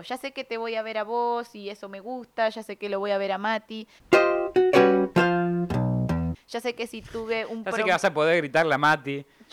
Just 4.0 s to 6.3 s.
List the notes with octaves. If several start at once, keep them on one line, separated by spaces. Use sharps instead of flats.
F4 G4 C5 D#5
F#4
G3 C#4 F#4 B4 C#5 D5
F3 F4 C5 F5
B1 E2
E2